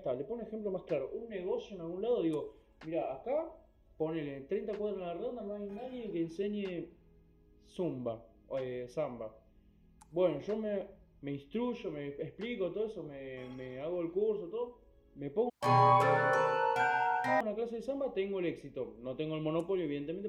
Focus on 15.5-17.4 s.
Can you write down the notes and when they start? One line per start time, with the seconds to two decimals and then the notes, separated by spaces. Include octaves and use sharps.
15.63 B2 D#3 G#4 D5 G5 B5 C#6
16.00 D#3 G3 C#4 A4 C5 E6 A6
16.16 A#4 C#6 F#6
16.33 B4 A5 A#5
16.76 A#4 F#5 G6
17.24 C4 D#5 B5 A#6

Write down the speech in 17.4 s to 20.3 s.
una clase de samba, tengo el éxito. No tengo el monopolio, evidentemente,